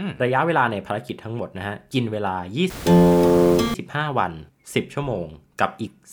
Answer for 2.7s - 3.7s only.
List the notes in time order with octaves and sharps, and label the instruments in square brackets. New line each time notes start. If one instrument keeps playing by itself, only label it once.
[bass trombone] F2 [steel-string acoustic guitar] F3
[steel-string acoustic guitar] D2
A#3